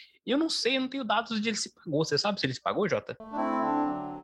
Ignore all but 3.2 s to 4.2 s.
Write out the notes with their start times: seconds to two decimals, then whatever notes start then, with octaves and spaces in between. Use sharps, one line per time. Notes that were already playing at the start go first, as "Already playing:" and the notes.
Already playing: A3
3.32 D4
3.37 C4 E4
3.62 D3 D4
3.85 F#3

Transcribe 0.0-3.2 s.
E eu não sei, eu não tenho dados de ele se pagou. Você sabe se ele se pagou, Jota?